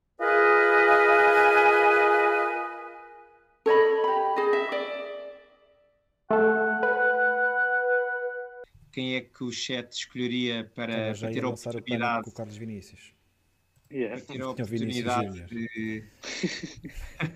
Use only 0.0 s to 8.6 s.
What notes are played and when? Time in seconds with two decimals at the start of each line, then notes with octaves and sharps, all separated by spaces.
0.20 F4 G#4 A#4 B4 D#5 G#5
3.66 A4 C#5 D#5 B5
4.04 G4 B5
4.36 G#4 D#5
4.53 E5
4.72 D5
6.31 A3 A4 F#5
6.83 B4